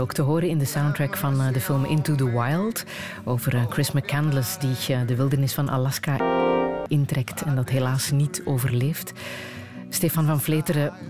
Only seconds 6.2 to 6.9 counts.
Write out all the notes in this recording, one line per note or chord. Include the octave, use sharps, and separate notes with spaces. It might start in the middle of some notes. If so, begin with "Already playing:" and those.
Already playing: C3 F3 C4 G4 A#4
D3